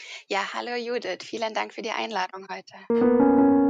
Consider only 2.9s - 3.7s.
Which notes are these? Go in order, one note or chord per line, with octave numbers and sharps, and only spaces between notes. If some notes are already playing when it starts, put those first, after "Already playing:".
Already playing: A#3
B3
C#4
C#4